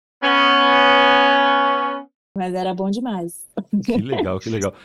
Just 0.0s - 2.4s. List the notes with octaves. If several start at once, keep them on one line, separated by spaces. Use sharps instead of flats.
B3 C#4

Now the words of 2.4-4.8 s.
Mas era bom demais. Que legal, que legal.